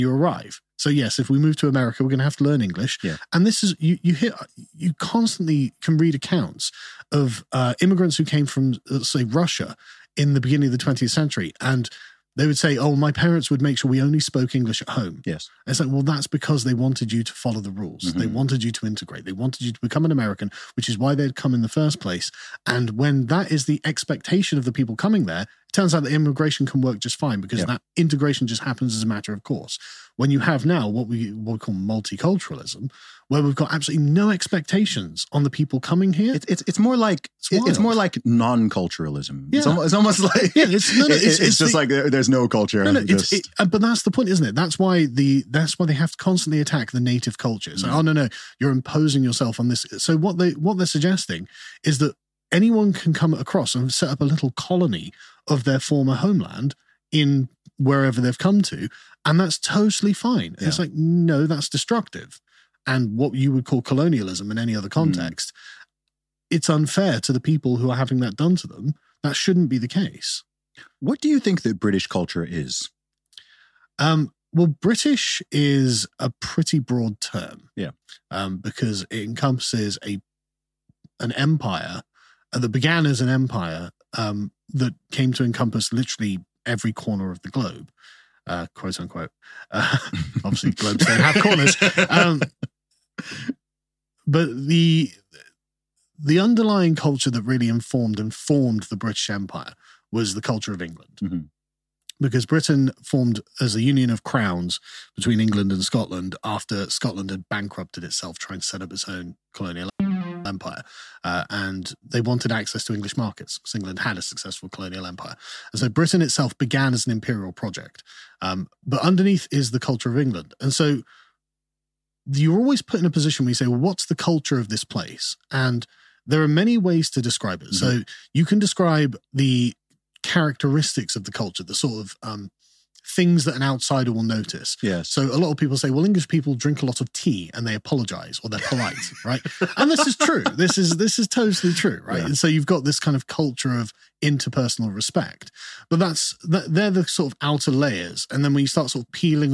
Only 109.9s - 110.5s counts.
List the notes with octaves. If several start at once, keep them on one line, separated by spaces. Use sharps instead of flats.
G3
F#3
F3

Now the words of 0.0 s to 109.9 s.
you arrive so yes if we move to america we're going to have to learn english Yeah. and this is you you hear you constantly can read accounts of uh, immigrants who came from let's say russia in the beginning of the 20th century and they would say oh my parents would make sure we only spoke english at home yes, it's like, well, that's because they wanted you to follow the rules. They Mhm. wanted you to integrate. They wanted you to become an American, which is why they'd come in the first place. And when that is the expectation of the people coming there, turns out that immigration can work just fine because Yeah. that integration just happens as a matter of course. When you have now what we what we call multiculturalism, where we've got absolutely no expectations on the people coming here. it's it's it's more like It's it- it's more like non-culturalism. It's, Yeah. almost, it's almost like Yeah, it's- no, no, it's- it's, it's just the- like there's no culture. No, no, it's, just- it, but that's the point, isn't it? That's why the that's why they have to constantly attack the native cultures. It's like, Mm. oh no, no, you're imposing yourself on this. So what they what they're suggesting is that anyone can come across and set up a little colony of their former homeland in wherever they've come to, and that's totally fine. It's like no, that's destructive, and what you would call colonialism in any other Mm. context. It's unfair to the people who are having that done to them. That shouldn't be the case. what do you think that British culture is? Um, well, British is a pretty broad term. Yeah. Um, because it encompasses a an empire that began as an empire um, that came to encompass literally every corner of the globe, uh, quote unquote. Uh, obviously, globes don't have corners. Um, but the the underlying culture that really informed and formed the British Empire was the culture of England Mhm. Because Britain formed as a union of crowns between England and Scotland after Scotland had bankrupted itself trying to set up its own colonial